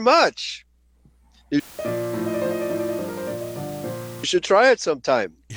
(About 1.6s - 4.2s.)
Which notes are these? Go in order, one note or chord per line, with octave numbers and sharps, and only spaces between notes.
D#5
A#2 F3 D5
A2 F3
D#5
D5
A2 F3 C5
D#5
D5
A2 F3 D#5
D5
D#5
G2 F3 C5
A#4
C5
A#2 F3 D5
D#5
G2 D3 F3 D5
A#2 F3 C5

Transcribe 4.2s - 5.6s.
should try it sometime,